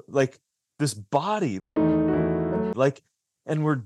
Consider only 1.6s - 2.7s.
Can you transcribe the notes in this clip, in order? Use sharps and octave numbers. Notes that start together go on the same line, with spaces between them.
E2 D#3 A3 D#4
F#4
E2 D#3 A3 E4
F#3 A3